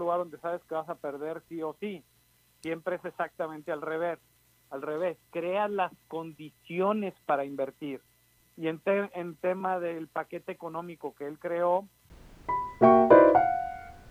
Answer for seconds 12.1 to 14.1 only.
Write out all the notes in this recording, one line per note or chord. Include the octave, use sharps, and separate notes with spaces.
B5
A#3 F#4 E5 G5 C#6
D#4 E4 F#4 B4 C5 D5
F5 F#5